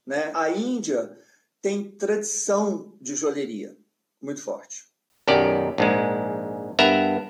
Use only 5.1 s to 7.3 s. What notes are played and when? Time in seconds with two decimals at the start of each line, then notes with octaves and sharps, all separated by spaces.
5.27 B1 F#2 D#3 G4 D5
5.78 A#1 G#2 G#3
6.79 G2 B3 A#4 E5 A#5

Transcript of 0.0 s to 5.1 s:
Né? A Índia tem tradição de joalheria muito forte.